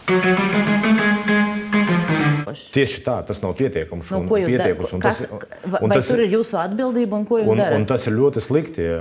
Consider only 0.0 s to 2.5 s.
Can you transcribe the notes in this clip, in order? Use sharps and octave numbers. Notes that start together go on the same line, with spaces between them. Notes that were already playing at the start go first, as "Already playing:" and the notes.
F#3
F#3
G3
G#3
G#3
A3
G#3
G#3
G#3
F3
D#3
D3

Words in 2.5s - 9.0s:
tieši tā tas nav pietiekams. Nu, ko jūs darāt? Kas, vai tas, tur ir jūsu atbildība un ko jūs un, darat? Un tas ir ļoti slikti.